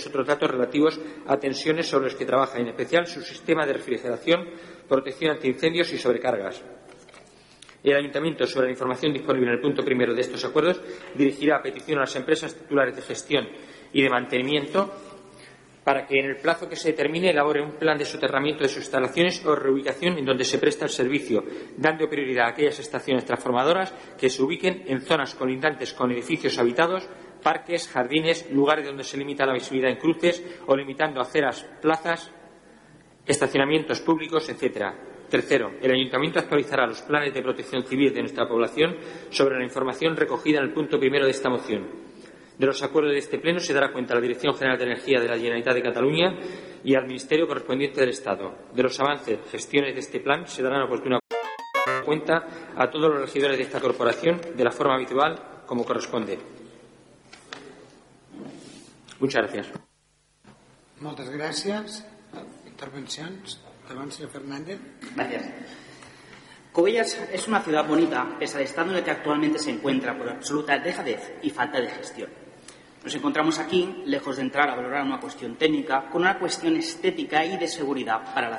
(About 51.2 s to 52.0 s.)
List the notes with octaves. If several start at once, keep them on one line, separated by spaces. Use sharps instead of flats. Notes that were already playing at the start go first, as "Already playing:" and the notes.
A#4 D5 F5
A4 C5 C#5
A#5
B4 C#5 D5 F#5
C3 D5